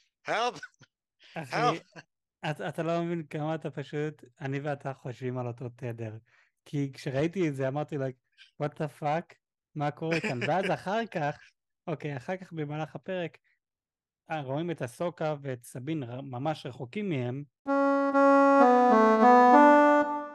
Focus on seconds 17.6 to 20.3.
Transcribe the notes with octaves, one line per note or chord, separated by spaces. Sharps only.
C#4
C#4
B3
A3
B3
D4